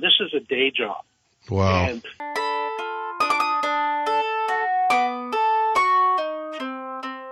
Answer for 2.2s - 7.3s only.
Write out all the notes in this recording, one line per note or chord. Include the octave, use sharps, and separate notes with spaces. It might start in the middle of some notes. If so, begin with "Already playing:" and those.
Already playing: D4
A4 B5
F4
D4 D#6
D6
D#6
D4
A4
F#4
B3 D6
A4
F#4 C#6
D#4
C4
C4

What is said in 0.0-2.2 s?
This is a day job. Wow. And